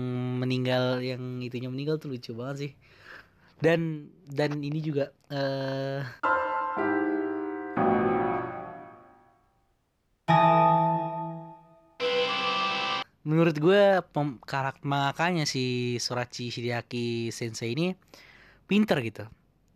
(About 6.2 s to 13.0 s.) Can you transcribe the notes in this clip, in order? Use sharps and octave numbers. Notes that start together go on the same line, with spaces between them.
C5 A5 B5 C6 E6 F6
G#2 E4 G4
A1 G2 B2 F3
E3 G#5 A5 D#6 A#6
C4 E4 B4
D6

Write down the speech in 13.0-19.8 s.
menurut gue karakter makanya si Surachi Shiryaki Sensei ini pinter gitu.